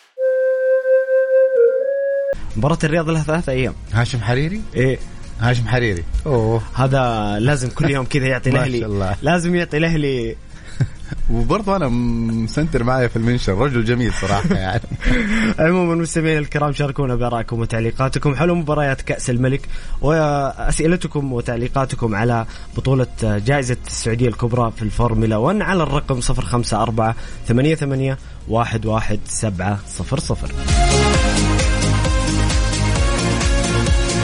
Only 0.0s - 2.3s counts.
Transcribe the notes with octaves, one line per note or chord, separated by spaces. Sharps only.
C5
A#4
C5
C#5